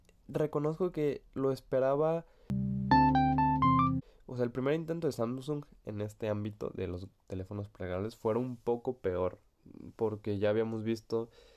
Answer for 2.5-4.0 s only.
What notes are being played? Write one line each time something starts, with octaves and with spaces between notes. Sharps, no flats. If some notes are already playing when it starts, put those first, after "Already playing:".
Already playing: D2 C3 G3
D2 D3 C4 A5
G5
A5
E2 C3 E3 C4 C6
D6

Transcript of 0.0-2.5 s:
reconozco que lo esperaba,